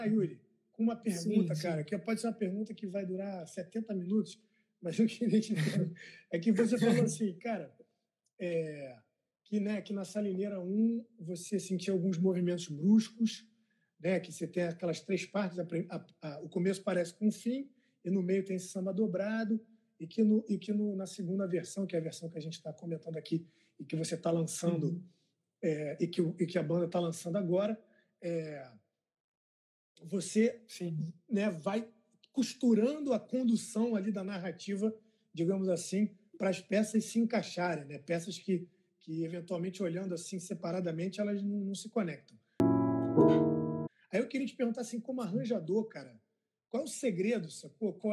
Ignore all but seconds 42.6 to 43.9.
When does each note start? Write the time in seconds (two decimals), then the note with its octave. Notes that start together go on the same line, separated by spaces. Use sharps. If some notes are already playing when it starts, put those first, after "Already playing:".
Already playing: A#2 F#3 C#4 E4
43.17 D#3 A#3 E4 G#4